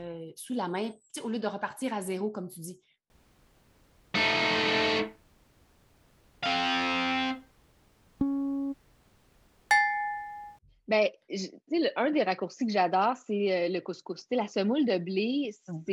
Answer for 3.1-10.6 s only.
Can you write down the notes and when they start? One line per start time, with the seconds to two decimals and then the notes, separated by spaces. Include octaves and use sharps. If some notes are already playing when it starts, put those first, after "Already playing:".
4.15 A3 D#4
6.44 C4 F5
8.21 C#4
9.71 G#5 A6 C7